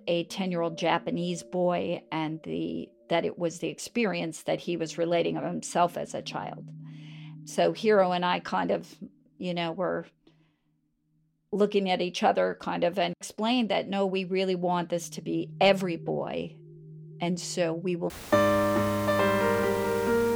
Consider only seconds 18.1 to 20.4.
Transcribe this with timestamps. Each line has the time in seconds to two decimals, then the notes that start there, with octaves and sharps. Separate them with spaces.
18.32 G#2 D5
18.76 G#2
19.08 D5
19.19 G3 C5
19.41 A#4
19.63 G#2 G4
19.84 A#4
20.06 A#3 A#4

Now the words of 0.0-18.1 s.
a 10 year old Japanese boy and the that it was the experience that he was relating of himself as a child. So Hiro and I kind of, you know, were looking at each other kind of and explained that no, we really want this to be every boy. And so we will